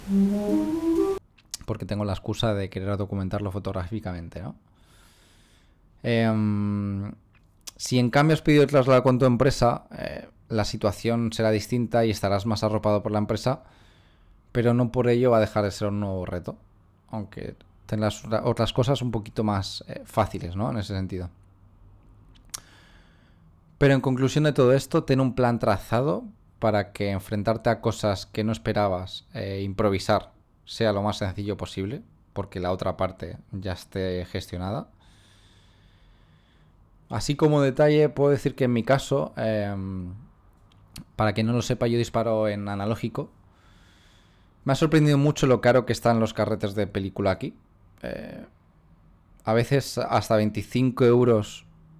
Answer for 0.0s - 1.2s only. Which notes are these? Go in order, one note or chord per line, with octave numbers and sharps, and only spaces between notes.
G3
G#3
D#4
E4
G4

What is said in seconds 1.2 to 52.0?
porque tengo la excusa de querer documentarlo fotográficamente, ¿no? Em, si en cambio has pedido el traslado con tu empresa, eh, la situación será distinta y estarás más arropado por la empresa, pero no por ello va a dejar de ser un nuevo reto, aunque tendrás otras cosas un poquito más eh, fáciles, ¿no? En ese sentido. Pero en conclusión de todo esto, ten un plan trazado para que enfrentarte a cosas que no esperabas, e improvisar, sea lo más sencillo posible, porque la otra parte ya esté gestionada. Así como detalle, puedo decir que en mi caso, em, para que no lo sepa, yo disparo en analógico. Me ha sorprendido mucho lo caro que están los carretes de película aquí. Eh, a veces hasta 25 euros